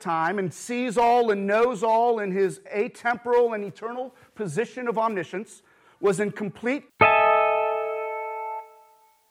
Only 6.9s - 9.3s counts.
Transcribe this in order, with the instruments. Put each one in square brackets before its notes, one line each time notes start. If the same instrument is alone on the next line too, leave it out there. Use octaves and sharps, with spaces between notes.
[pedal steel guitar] A4 D#5 E5 G#5 A5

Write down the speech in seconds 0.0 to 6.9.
time and sees all and knows all in his atemporal and eternal position of omniscience, was in complete